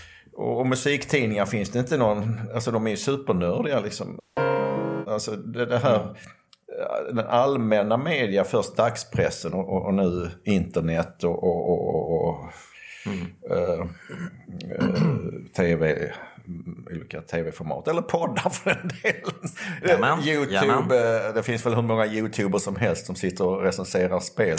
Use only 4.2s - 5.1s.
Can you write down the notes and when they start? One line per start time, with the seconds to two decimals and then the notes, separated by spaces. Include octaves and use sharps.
4.37 C#3 A#4 C5
4.57 G#3
4.76 E3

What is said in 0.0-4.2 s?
och, och, musiktidningar finns det inte någon, alltså de är ju supernördiga liksom.